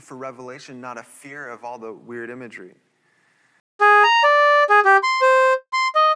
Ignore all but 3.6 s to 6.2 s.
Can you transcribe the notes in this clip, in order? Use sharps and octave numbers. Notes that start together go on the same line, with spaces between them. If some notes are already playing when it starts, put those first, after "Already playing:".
G#4
A#5
D5
G#4
G4
C6
C5
C6
D#5